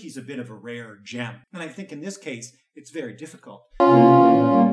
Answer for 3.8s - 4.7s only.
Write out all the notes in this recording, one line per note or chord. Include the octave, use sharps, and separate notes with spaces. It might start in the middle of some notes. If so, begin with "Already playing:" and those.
Already playing: C#4 F4
C3 E3 A#3
C3
E3 A#3
A#2
G3 A#3